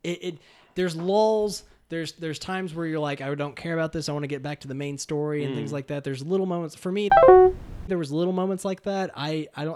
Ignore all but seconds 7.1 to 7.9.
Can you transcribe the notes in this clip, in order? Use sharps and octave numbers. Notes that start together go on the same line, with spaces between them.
G5
E5
C5
F#4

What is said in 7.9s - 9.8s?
There was little moments like that. I I don't.